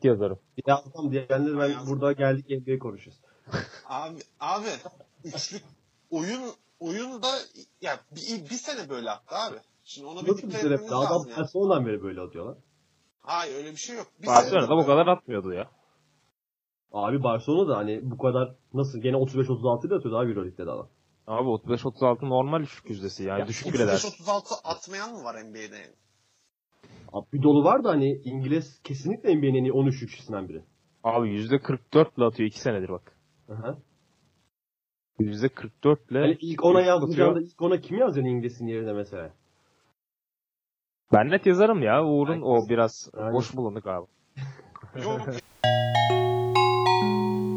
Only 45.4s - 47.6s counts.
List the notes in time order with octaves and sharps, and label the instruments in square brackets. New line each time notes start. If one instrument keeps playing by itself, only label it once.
[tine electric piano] A#2 [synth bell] D#5 F#5
[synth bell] F5 G#5
[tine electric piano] F#4
[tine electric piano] F#4 [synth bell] G#5 C6
[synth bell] F#5 A#5
[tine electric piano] G#3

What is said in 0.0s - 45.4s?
yazarım. Yazmam diyenler ben Yazdım. burada geldik NBA konuşacağız. Abi abi üçlük oyun oyun da ya bir, bir sene böyle attı abi. Şimdi ona bir Nasıl bir dikkat sebep? Adam yani. Barcelona'dan beri böyle atıyor lan. Hayır öyle bir şey yok. Bir Barcelona'da bu kadar atmıyordu ya. Abi Barcelona da hani bu kadar nasıl gene 35-36 ile atıyordu abi Euroleague'de de adam. Abi 35-36 normal üçlük yüzdesi yani Ya, düşük bile der. 35-36 atmayan mı var NBA'de yani? Abi bir dolu var da hani İngiliz kesinlikle NBA'nin en iyi 10 üçlükçüsünden biri. Abi %44 ile atıyor 2 senedir bak. Aha. %44 ile Hani ilk ona atıyor. yazacağında ilk ona kimi yazacaksın İngiliz'in yerine mesela? Ben net yazarım ya. Uğur'un o biraz Aynen. boş bulunduk abi. Yok